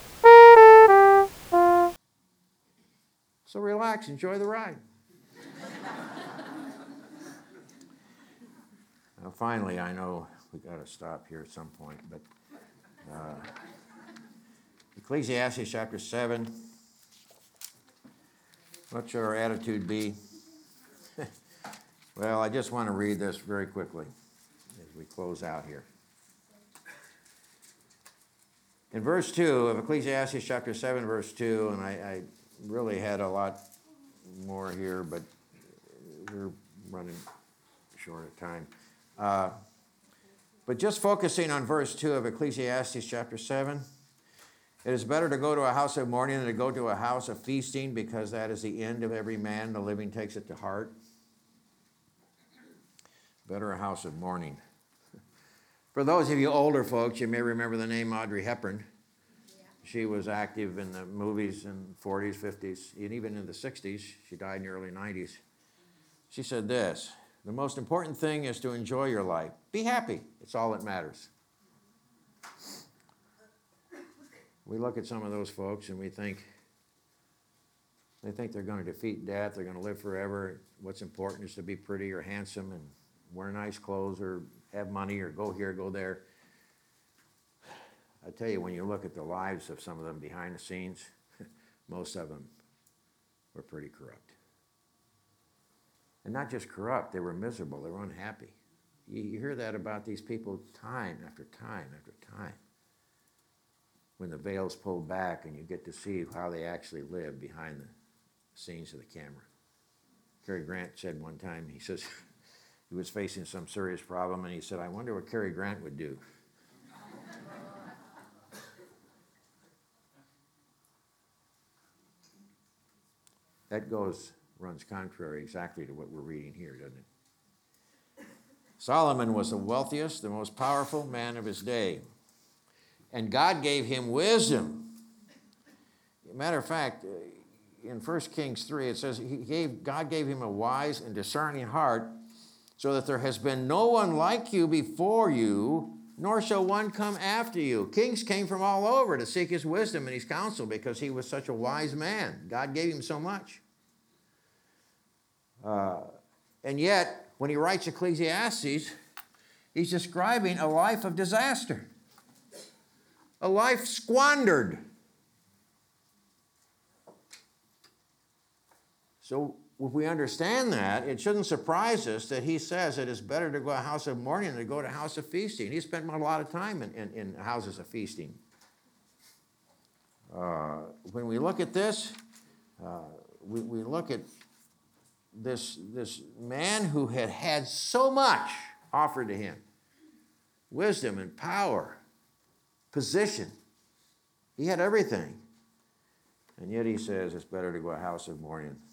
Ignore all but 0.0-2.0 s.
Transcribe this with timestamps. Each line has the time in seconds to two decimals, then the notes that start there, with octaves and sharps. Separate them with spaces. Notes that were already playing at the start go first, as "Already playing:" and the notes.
0.25 A#4
0.56 A4
0.88 G4
1.53 F4